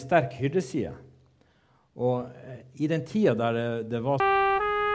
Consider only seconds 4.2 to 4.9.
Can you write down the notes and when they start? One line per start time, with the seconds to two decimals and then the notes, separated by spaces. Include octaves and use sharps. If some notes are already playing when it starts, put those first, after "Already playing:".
Already playing: G4
4.60 G#4